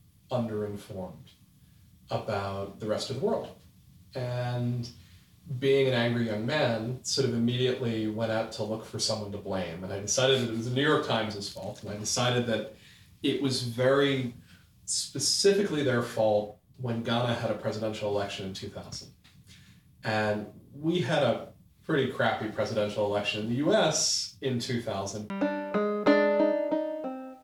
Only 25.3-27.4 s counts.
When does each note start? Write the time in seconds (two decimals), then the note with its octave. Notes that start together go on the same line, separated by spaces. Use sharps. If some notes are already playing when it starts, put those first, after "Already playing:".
Already playing: G3
25.41 D4
25.74 G#3
26.06 G#3 D4 D5
26.39 D#4
26.71 D#4
27.04 C4